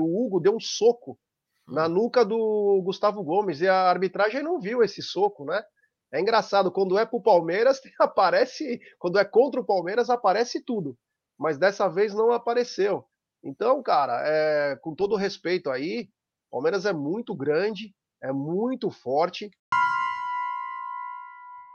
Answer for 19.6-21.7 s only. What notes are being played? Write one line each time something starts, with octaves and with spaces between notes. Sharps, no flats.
B5 C6 F6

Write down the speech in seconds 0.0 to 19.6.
o Hugo deu um soco na hum. nuca do Gustavo Gomes, e a arbitragem não viu esse soco, né? É engraçado, quando é pro Palmeiras, aparece. Quando é contra o Palmeiras, aparece tudo. Mas dessa vez não apareceu. Então, cara, é, com todo respeito aí, o Palmeiras é muito grande, é muito forte.